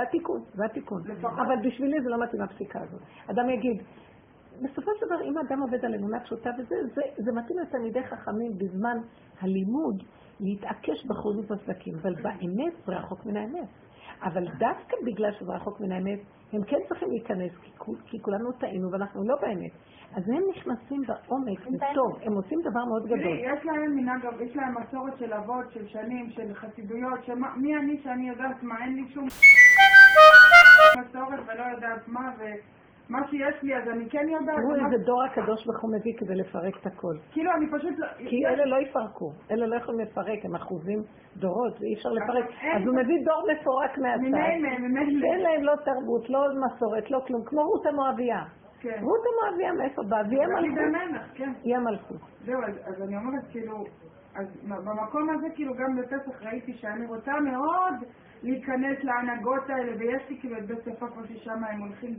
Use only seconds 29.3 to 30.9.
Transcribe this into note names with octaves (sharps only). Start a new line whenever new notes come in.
C#7
B6
G5
G6
D#5
F#6
F5
F#6
D#5